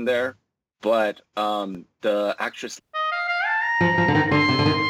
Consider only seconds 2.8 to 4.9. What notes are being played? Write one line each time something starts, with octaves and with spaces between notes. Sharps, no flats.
D#5
F5
F5
A5
A#5
F3
F3
D3
D#3
D3 C6
C3
D3
D#3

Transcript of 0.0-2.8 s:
there, but um, the actress